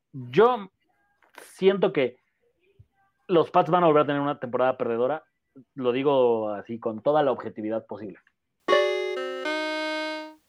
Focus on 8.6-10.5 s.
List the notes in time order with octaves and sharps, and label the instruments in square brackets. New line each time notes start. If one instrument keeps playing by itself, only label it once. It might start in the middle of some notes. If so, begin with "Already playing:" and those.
[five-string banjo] F#4 D5 [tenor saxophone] G#4
[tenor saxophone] C4
D#4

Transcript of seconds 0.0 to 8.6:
Yo siento que los Pats van a volver a tener una temporada perdedora. Lo digo así con toda la objetividad posible.